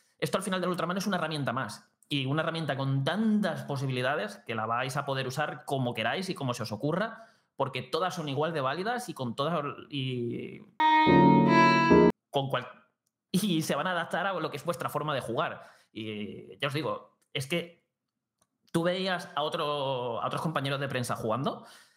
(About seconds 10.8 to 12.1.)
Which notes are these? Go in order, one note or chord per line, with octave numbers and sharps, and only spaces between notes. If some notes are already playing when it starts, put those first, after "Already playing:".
Already playing: D#4
D3 F#3 A#3 C#4 F4
E4
F3 A#3 D#4 G#4